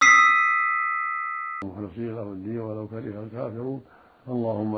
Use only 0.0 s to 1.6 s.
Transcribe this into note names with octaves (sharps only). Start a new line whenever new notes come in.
D#6 E6 B6 C7 D#7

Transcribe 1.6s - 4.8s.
مخلصين له الدين ولو كره الكافرون. اللهم